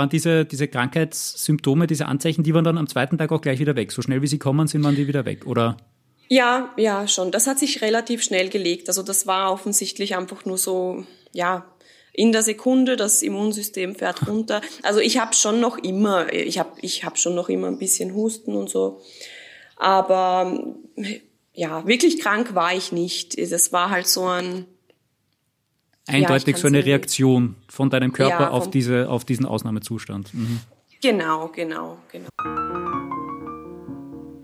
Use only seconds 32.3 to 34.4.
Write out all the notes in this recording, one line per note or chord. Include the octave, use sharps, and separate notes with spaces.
D#6
D#2
E6
F3
D#6
D6
C#3 C#6
C6
D#2
C#6
D#2
D6
F3
C#3
D#2